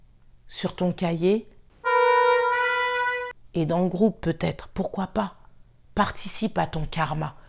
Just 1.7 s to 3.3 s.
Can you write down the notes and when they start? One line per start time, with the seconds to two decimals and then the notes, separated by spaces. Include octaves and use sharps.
1.86 A#4 B4
2.51 B4
3.05 B4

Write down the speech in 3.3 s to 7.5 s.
et dans le groupe peut-être, pourquoi pas? Participe à ton karma.